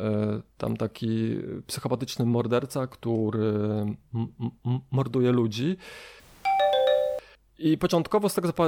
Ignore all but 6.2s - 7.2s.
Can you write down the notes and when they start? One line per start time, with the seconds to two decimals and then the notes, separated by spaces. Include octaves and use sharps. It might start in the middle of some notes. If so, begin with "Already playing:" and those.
6.45 G5
6.60 D5
6.73 C5
6.87 D5